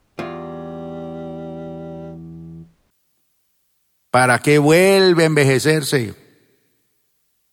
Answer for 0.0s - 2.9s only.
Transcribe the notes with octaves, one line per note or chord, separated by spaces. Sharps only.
E2 G3 F4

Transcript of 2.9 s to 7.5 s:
¿Para qué vuelve a envejecerse?